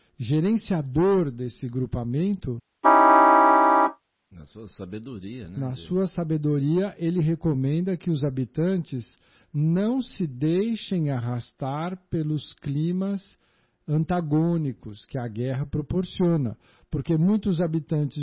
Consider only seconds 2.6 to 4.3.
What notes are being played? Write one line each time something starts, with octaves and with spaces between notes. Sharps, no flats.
C#4 D#4 E4 G4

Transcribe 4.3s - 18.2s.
na sua sabedoria, né? na sua sabedoria, ele recomenda que os habitantes não se deixem arrastar pelos climas antagônicos que a guerra proporciona, porque muitos habitantes